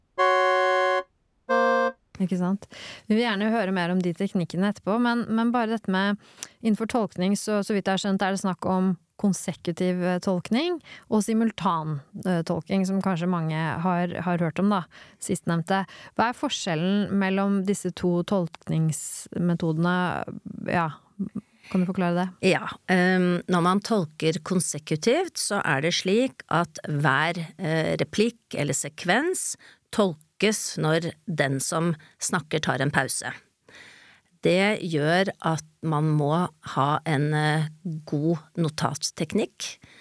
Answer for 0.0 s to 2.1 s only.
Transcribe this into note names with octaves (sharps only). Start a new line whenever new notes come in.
F#4 C#5 C6
A#3 C5